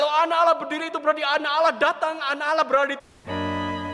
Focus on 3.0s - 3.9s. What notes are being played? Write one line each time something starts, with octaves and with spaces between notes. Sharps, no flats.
F#2 A#3 D4 D#5 B5 G#6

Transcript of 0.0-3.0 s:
anak Allah berdiri itu berarti anak Allah datang, anak Allah berada di